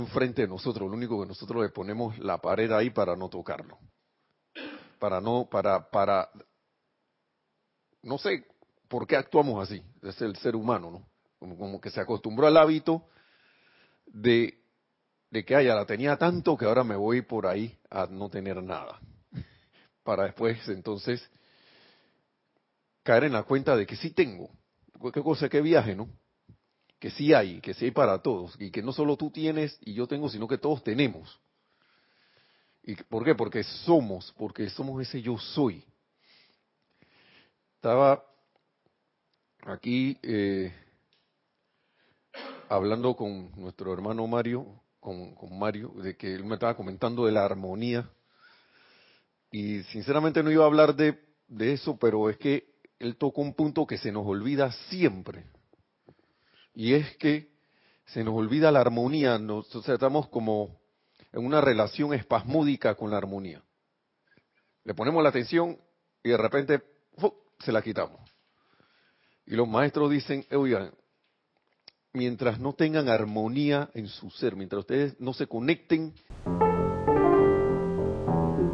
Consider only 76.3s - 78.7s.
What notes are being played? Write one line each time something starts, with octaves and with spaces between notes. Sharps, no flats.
F2
A4
F1
D3 A4
G4
F4
F1 G4
F2
F1
E2
F3